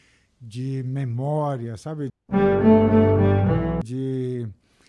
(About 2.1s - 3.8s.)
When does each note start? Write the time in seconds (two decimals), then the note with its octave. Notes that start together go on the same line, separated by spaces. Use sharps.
2.33 G1 G2 G3
2.61 A3
2.89 A3
3.19 G3
3.47 B1 B2 E3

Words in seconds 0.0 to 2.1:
de memória, sabe?